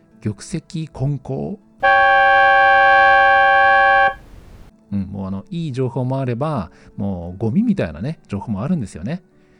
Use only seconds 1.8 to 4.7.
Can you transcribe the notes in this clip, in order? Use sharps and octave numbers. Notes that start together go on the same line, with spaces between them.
C#5 G5